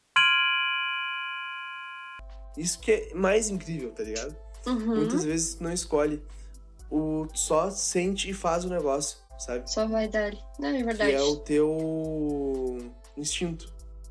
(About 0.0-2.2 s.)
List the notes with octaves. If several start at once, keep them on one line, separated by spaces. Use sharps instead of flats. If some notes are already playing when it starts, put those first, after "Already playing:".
C6 F6 G#6 D7 D#7 F#7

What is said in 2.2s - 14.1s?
Isso que é mais incrível, tá ligado? Uhum. Muitas vezes tu não escolhe. O, tu só sente e faz o negócio, sabe? Só vai dar. Não, é Que verdade. é o teu instinto.